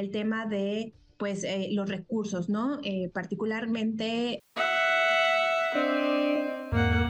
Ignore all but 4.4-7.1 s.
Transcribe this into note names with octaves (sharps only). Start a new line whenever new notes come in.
E5 F#5
C4 D4 D5 D#5
E2 G#2 A#3 F#5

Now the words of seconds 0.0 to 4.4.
el tema de pues eh, los recursos, ¿no? Eh, particularmente,